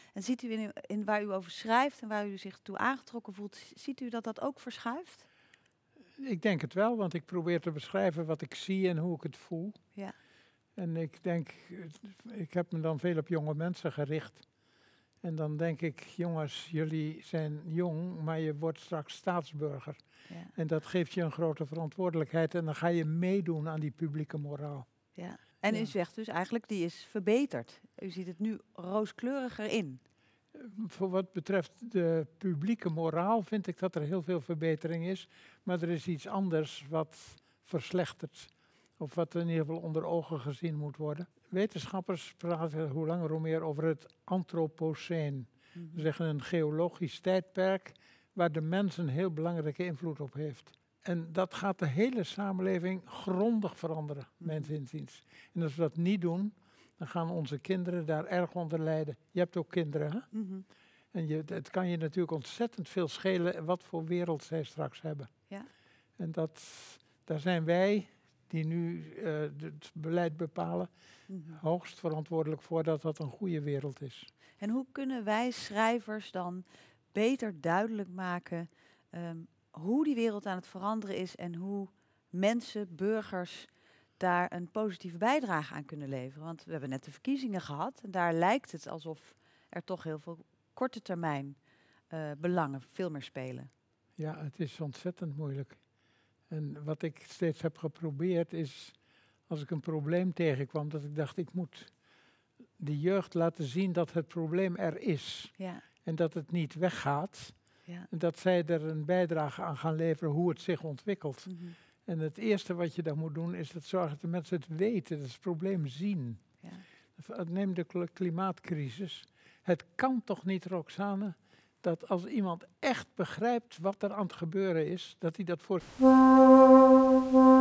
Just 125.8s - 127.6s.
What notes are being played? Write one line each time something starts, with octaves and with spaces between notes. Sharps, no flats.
C4
C4